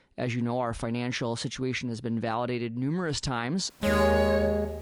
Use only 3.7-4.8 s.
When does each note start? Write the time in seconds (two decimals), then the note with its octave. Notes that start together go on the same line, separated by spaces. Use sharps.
3.83 D#2 G#3 C#5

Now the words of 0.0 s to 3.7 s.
As you know, our financial situation has been validated numerous times.